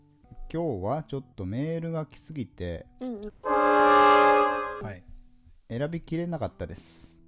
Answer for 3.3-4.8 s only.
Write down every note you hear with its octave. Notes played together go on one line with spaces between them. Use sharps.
C#4 D4 G#4 C5 D5